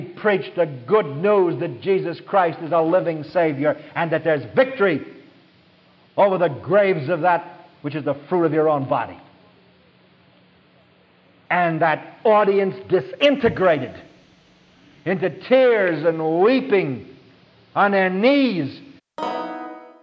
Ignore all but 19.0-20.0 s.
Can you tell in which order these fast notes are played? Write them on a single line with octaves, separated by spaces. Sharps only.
D#4 B3 E4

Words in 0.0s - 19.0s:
preached the good news that Jesus Christ is a living Savior and that there's victory over the graves of that which is the fruit of your own body. And that audience disintegrated into tears and weeping on their knees